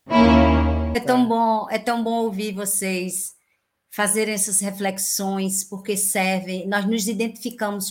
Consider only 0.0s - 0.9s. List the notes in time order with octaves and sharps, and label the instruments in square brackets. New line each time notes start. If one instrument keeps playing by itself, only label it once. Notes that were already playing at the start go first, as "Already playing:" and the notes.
[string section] D#2 D#3 A#3 C#4 E4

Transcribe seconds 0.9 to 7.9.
é tão bom, é tão bom ouvir vocês fazerem essas reflexões, porque servem, nós nos identificamos